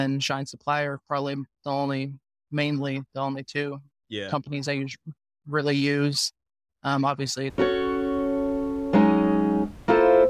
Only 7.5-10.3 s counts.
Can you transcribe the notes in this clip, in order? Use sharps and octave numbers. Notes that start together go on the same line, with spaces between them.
C#4 F#4 A4 C#5
F#3 G#3 C#4 D#4 D#5
A#3 E4 F4 A4 C5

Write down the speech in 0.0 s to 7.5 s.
and Shine Supply are probably the only, mainly the only two Yeah. companies I us- really use. Um, obviously